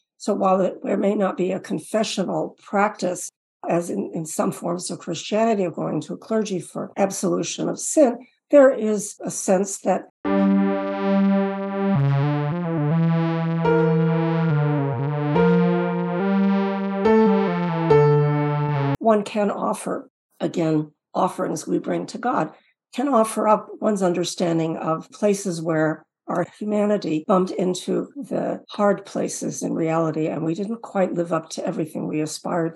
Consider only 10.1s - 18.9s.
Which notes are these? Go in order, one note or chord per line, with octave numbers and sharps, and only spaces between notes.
G3 D4
C#3
D3
F3
E3
D3
E3
A#4
D3
C#3
A#2
C#3
D3
F3 A#4
G3
A3 A4
G3
F3
E3
D3 A4
D3
C#3